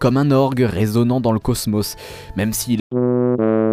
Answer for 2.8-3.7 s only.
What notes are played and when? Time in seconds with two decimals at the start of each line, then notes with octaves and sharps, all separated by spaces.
2.92 B2
3.39 A2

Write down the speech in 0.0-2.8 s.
comme un orgue résonnant dans le cosmos. Même s'il